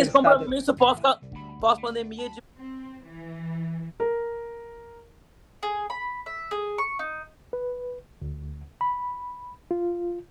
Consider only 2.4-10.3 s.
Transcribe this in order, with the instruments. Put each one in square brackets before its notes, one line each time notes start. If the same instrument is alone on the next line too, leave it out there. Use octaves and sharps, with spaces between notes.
[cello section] C4
E3
[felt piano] A#4
[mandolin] G#4
B5
E5
G#4
C#6
D#4
[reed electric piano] B4
D2
B5
F4